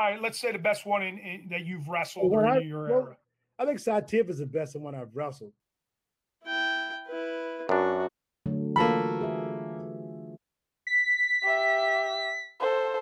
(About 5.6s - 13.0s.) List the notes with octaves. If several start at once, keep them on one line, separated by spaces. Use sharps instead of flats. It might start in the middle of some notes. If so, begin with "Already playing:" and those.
E4 G5
E4 B4
F#2 D4 F#4
D3 F#3 A3
E3 A#3 F4 F#4 A4 B5
G#4 E5
B6
G4 E5
A4 C5